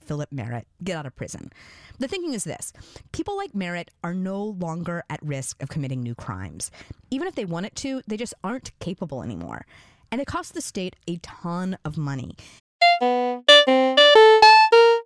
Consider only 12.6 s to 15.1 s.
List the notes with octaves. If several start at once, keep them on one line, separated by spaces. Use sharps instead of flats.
F5
B3
D5
C4
D5
A4
A5
A#4